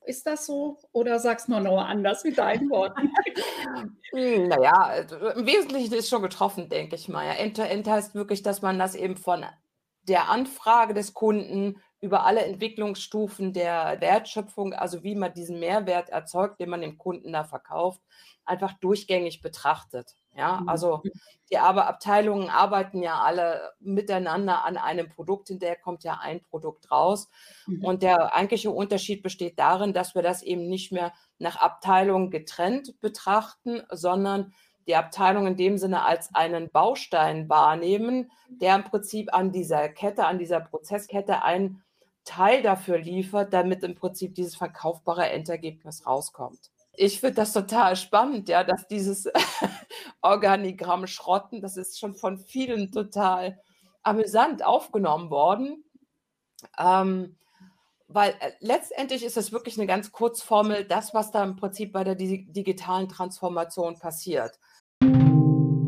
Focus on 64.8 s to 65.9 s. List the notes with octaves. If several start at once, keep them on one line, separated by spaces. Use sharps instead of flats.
C4
D#3
C3
D#3
D3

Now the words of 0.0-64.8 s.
Ist das so oder sagst du noch anders mit deinen Worten? Hm, naja, also, im Wesentlichen ist schon getroffen, denke ich mal. End-to-End -End heißt wirklich, dass man das eben von der Anfrage des Kunden über alle Entwicklungsstufen der Wertschöpfung, also wie man diesen Mehrwert erzeugt, den man dem Kunden da verkauft, einfach durchgängig betrachtet. Ja, mhm. also die Abteilungen arbeiten ja alle miteinander an einem Produkt, hinterher kommt ja ein Produkt raus. Mhm. Und der eigentliche Unterschied besteht darin, dass wir das eben nicht mehr nach Abteilungen getrennt betrachten, sondern die Abteilung in dem Sinne als einen Baustein wahrnehmen, der im Prinzip an dieser Kette, an dieser Prozesskette ein Teil dafür liefert, damit im Prinzip dieses verkaufbare Endergebnis rauskommt. Ich finde das total spannend, ja, dass dieses Organigramm Schrotten, das ist schon von vielen total amüsant aufgenommen worden. Ähm, weil äh, letztendlich ist es wirklich eine ganz Kurzformel, das, was da im Prinzip bei der digitalen Transformation passiert.